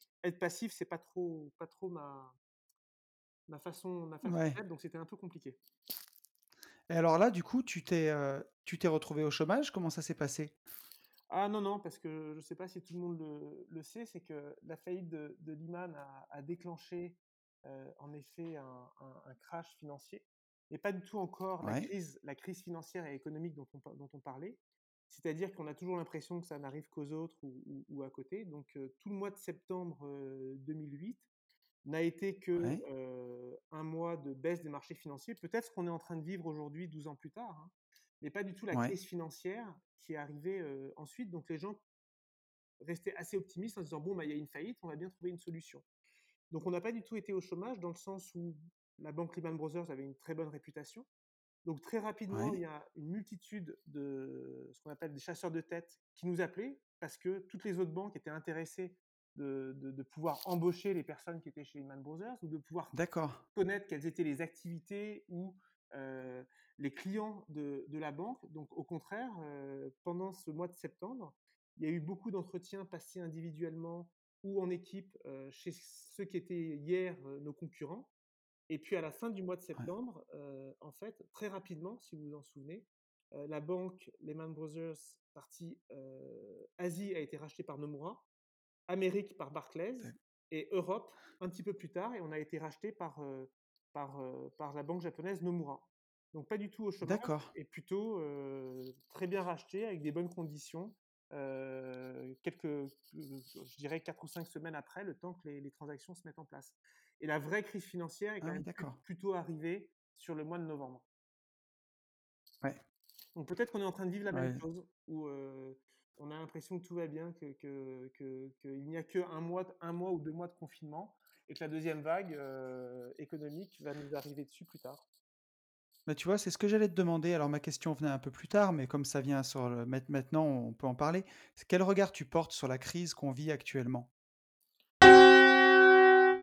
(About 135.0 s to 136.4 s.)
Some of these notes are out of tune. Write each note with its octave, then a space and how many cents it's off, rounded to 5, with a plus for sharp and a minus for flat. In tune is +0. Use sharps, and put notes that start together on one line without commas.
C4 +20 F#4 +30